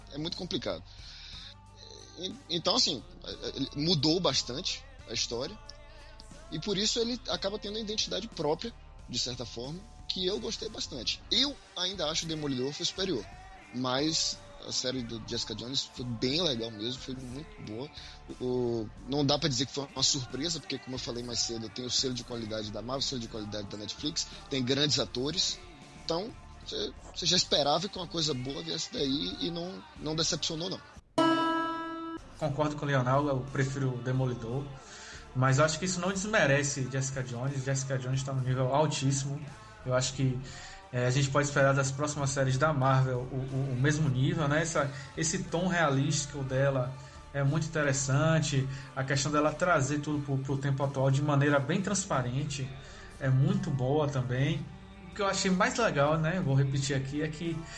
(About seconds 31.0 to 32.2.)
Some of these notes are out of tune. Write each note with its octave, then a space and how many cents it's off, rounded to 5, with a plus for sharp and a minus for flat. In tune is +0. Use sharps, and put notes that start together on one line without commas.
E4 -5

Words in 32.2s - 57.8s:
Concordo com o Leonel, eu prefiro o Demolidor. Mas eu acho que isso não desmerece Jessica Jones. Jessica Jones está no nível altíssimo. Eu acho que é, a gente pode esperar das próximas séries da Marvel o, o, o mesmo nível, né? Essa, esse tom realístico dela é muito interessante. A questão dela trazer tudo para o tempo atual de maneira bem transparente é muito boa também. O que eu achei mais legal, né? Vou repetir aqui, é que